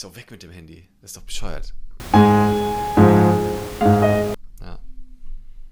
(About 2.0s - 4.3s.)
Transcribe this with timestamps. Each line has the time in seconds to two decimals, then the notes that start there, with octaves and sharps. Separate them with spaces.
2.13 G#2 G#3 G#5
2.97 G#2 F3 G#3
3.81 G#2 G#3 F5
4.02 D#5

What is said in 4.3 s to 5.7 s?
Ja.